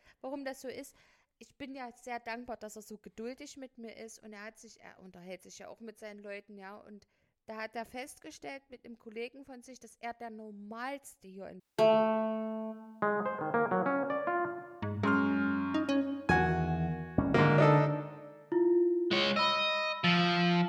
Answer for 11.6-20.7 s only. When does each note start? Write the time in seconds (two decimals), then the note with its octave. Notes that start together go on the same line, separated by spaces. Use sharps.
11.79 A3
13.02 G#3
13.26 C5
13.41 D#3
13.54 A#3
13.71 F#3
13.86 C#4
14.10 D5
14.27 F4
14.82 G#2
15.03 F#2 G#3 C6 F6
15.74 D#4
15.89 C#4
16.29 E2 D#3 F#4 G#5
17.18 G#1 G3 C#4
17.34 G#2 D3 A#3
17.58 D4 D#4 A4
18.52 E4 F4
19.11 G#3 C#5
19.36 D#5 B5 E6
20.04 F3 E6 A6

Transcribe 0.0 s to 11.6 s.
warum das so ist. Ich bin ja sehr dankbar, dass er so geduldig mit mir ist und er hat sich, er unterhält sich ja auch mit seinen Leuten, ja, und da hat er festgestellt mit einem Kollegen von sich, dass er der Normalste hier in